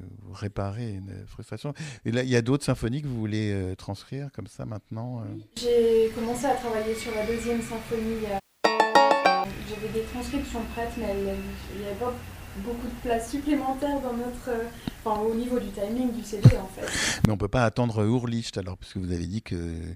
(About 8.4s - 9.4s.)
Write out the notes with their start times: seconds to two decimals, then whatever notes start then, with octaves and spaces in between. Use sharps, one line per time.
8.64 A3 A#5
8.80 A5
8.95 C#4 A#5
9.11 A5
9.25 F#3 G5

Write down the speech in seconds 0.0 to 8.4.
réparer une frustration. Il y a d'autres symphonies que vous voulez euh, transcrire comme ça maintenant J'ai commencé à travailler sur la deuxième symphonie.